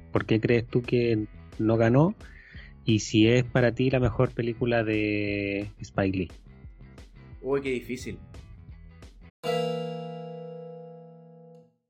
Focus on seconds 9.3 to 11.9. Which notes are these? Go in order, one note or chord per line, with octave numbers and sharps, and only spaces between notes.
E3 A#3 E5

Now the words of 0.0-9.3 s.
¿Por qué crees tú que no ganó? Y si es para ti la mejor película de Spike Lee. Uy, qué difícil.